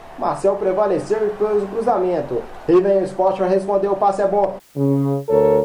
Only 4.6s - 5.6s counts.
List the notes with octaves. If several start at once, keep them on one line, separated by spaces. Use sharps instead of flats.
C#3
D2 A4 A#4 C#5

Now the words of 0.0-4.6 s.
Marcel prevaleceu e fez o cruzamento. E vem o esporte para responder, o passe é bom.